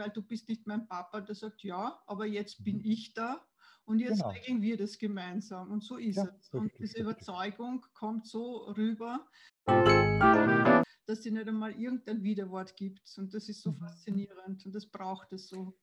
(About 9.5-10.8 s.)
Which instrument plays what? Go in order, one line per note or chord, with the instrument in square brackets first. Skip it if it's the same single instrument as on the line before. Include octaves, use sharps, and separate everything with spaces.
[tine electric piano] G#2 B2 G4 [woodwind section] C4 F4 A4
[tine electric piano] G#1 G#3 C#7 [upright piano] G#4 E6 F#7
[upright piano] A2 F6 [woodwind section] G4
[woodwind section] G#2 C#3 D4 [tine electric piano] D#4
[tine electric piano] B2 [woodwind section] D#3 G4
[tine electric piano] E3 [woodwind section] G3 A#3 D4 [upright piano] B3 C#4 E4